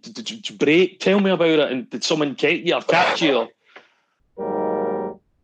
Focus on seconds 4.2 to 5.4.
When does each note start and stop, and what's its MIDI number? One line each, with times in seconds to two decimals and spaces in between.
4.38 5.09 39
4.38 5.09 44
4.38 5.09 54
4.38 5.09 55
4.38 5.09 58
4.38 5.09 70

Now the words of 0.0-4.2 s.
did you break? Tell me about it. And did someone get you or catch you? Or?